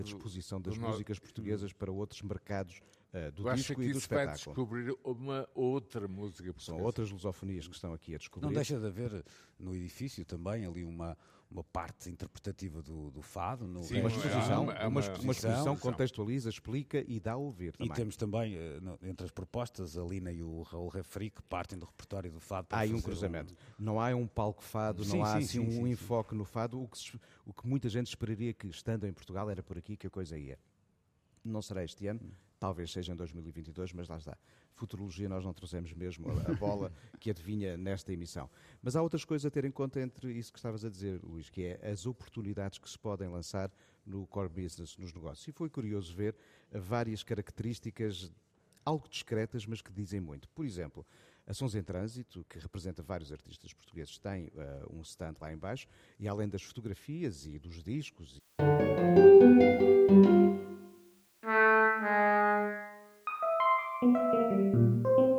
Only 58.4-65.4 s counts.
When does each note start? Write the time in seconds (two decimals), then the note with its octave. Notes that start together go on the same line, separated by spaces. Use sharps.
58.59 D3
58.80 C#5
58.98 F3
59.16 G4
59.41 B3
59.60 F5
59.80 G4
60.09 G3
60.25 F4
61.46 A3
62.02 G#3
63.27 D#6
63.42 E5
63.60 C6
63.78 D6
64.02 B3
64.15 E5
64.33 A#3
64.51 G3
64.74 A#2
65.05 C5
65.18 C4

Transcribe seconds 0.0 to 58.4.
de exposição das do no- músicas portuguesas para outros mercados eh, do Eu acho disco que e do isso vai espetáculo. descobrir uma outra música São portuguesa. outras lusofonias que estão aqui a descobrir. Não deixa de haver no edifício também ali uma, uma parte interpretativa do, do fado. No Sim, uma é exposição, uma- é uma, uma uma exposição exposição. contextualiza, explica e dá a ouvir E também. temos também, eh, entre as propostas, a Lina e o Raul Refri, que partem do repertório do fado. para Há aí um cruzamento. Não há um palco fado, Sim, não há sim, assim sim, um sim, sim. enfoque no fado. O que, o que muita gente esperaria que, estando em Portugal, era por aqui que a coisa ia. Não será este ano, talvez seja em 2022, mas lá está. Futurologia nós não trouxemos mesmo a, a bola que adivinha nesta emissão. Mas há outras coisas a ter em conta entre isso que estavas a dizer, Luís, que é as oportunidades que se podem lançar no core business, nos negócios. E foi curioso ver várias características algo discretas, mas que dizem muito. Por exemplo, A Sons em Trânsito, que representa vários artistas portugueses, tem uh, um stand lá embaixo e além das fotografias e dos discos